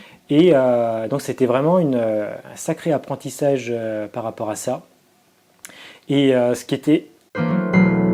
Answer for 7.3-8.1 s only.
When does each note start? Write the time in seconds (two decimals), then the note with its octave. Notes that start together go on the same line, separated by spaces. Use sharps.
7.35 E3 A#3 D4 B4 C5
7.48 F#3 A3
7.73 E1 F#3 A3 B5 C7